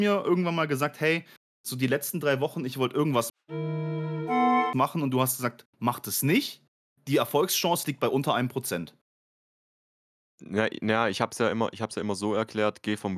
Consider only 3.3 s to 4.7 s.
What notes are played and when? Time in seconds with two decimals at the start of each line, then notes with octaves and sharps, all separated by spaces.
3.49 D#3 E4 A#4
4.27 B3 A4 F#5 C6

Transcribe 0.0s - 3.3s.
mir irgendwann mal gesagt, hey, so die letzten drei Wochen, ich wollte irgendwas